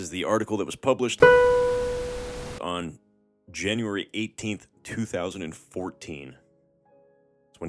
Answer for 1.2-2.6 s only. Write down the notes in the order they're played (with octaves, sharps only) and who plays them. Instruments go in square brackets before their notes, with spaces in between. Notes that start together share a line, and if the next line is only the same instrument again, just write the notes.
[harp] B4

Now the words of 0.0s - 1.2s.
is the article that was published